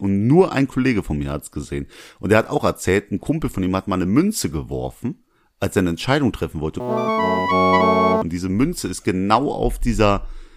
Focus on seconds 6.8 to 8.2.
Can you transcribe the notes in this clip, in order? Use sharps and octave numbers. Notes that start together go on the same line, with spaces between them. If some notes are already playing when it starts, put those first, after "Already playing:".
Already playing: B2
A3
D6
C#6
F#2 B5
F#2 C#6
B5
A3 C#6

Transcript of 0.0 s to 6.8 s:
und nur ein Kollege von mir hat es gesehen. Und der hat auch erzählt, ein Kumpel von ihm hat mal eine Münze geworfen, als er eine Entscheidung treffen wollte.